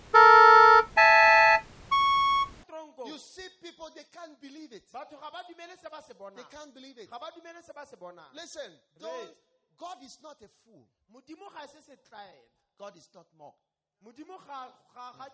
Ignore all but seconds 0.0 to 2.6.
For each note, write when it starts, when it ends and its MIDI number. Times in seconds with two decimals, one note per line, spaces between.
0.14 0.79 69
0.14 0.79 70
0.97 1.55 76
0.97 1.55 80
0.97 1.55 81
1.92 2.43 85